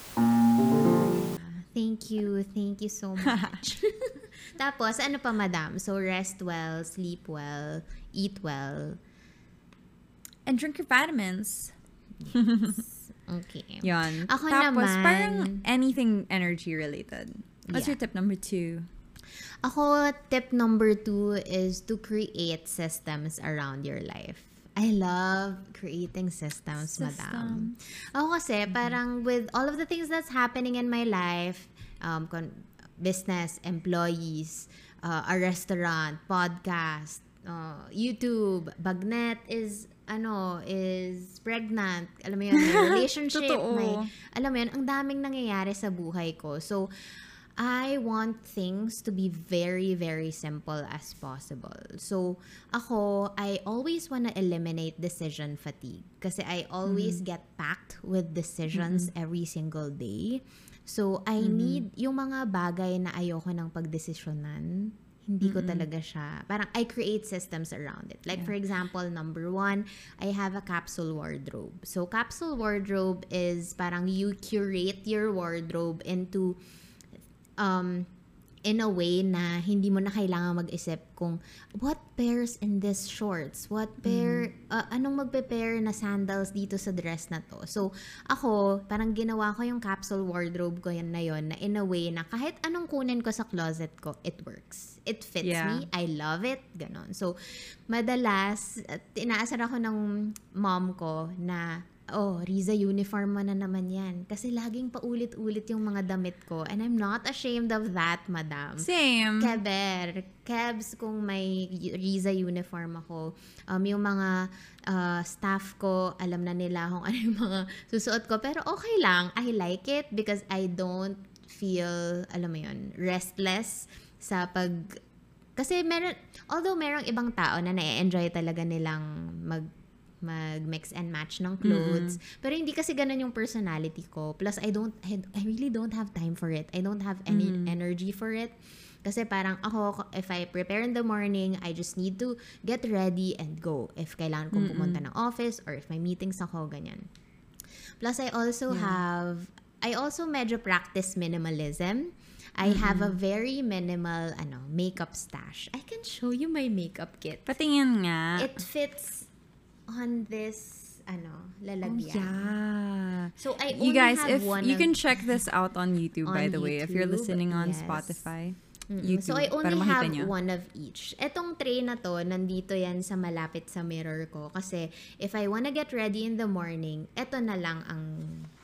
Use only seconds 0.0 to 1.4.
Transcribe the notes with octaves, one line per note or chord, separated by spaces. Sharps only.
A#2
C3
D3
F3
G3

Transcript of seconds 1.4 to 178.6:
Thank you. Thank you so much. Tapos, ano pa, madam? So, rest well, sleep well, eat well. And drink your vitamins. Okay. Yon. Ako Tapos, naman- parang anything energy related. What's Yeah. your tip number two? Ako, tip number two is to create systems around your life. I love creating systems, madam. Ako kasi, parang with all of the things that's happening in my life, um, con- business, employees, uh, a restaurant, podcast, uh, YouTube, Bagnet is, ano, is pregnant. Alam mo yun, may relationship, may, alam mo yun, ang daming nangyayari sa buhay ko. So, I want things to be very, very simple as possible. So, ako, I always want to eliminate decision fatigue. Kasi I always get packed with decisions every single day. So, I need yung mga bagay na ayoko ng pagdesisyonan. Hindi ko talaga siya. Parang I create systems around it. Like, for example, number one, I have a capsule wardrobe. So, capsule wardrobe is parang you curate your wardrobe into um, in a way na hindi mo na kailangan mag-isip kung what pairs in this shorts? What pair, uh, anong magpe-pair na sandals dito sa dress na to? So, ako, parang ginawa ko yung capsule wardrobe ko yan na yon na in a way na kahit anong kunin ko sa closet ko, it works. It fits Yeah. me. I love it. Ganon. So, madalas, at inaasar ako ng mom ko na, oh, Riza, uniform mo na naman yan. Kasi laging paulit-ulit yung mga damit ko. And I'm not ashamed of that, madam. Same. Keber, Kebs kung may Riza uniform ako. Um, yung mga uh, staff ko, alam na nila kung ano yung mga susuot ko. Pero okay lang. I like it because I don't feel, alam mo yun, restless sa pag... Kasi meron, although merong ibang tao na na-enjoy talaga nilang mag mag-mix and match ng clothes. Pero hindi kasi ganun yung personality ko. Plus, I don't, I, I really don't have time for it. I don't have any energy for it. Kasi parang ako, if I prepare in the morning, I just need to get ready and go. If kailangan kong pumunta ng office or if may meetings ako, ganyan. Plus, I also have, I also medyo practice minimalism. I have a very minimal, ano, makeup stash. I can show you my makeup kit. Patingin nga. It fits on this, ano, Oh, lalagyan. yeah. So, I You only guys, have if one you of- can check this out on YouTube, by On the way, if you're YouTube, listening on yes. Spotify. YouTube, so, I only have nyo. one of each. Etong tray na to, nandito yan sa malapit sa mirror ko. Kasi, if I wanna get ready in the morning, eto na lang ang